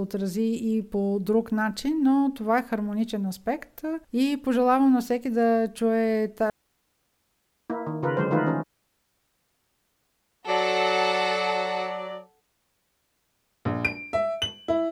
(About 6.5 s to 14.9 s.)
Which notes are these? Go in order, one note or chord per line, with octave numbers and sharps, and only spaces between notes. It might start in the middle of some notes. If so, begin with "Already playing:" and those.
A#3 E4
D#3
C#3 F4 A#4 B4
D3 F#3 G#3 C5
D#3 E3 A3 D#4 F4 B4
E3 C#4
F#3 A4 D5 F#5
A#1
D7
E5
F#7
E4